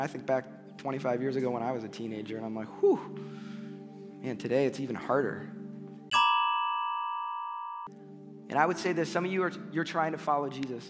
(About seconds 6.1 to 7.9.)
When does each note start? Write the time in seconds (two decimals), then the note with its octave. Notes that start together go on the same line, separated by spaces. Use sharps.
6.11 A#5 B5 D6 G#6 E7 F#7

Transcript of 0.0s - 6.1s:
I think back 25 years ago when I was a teenager, and I'm like, whew, man, today it's even harder.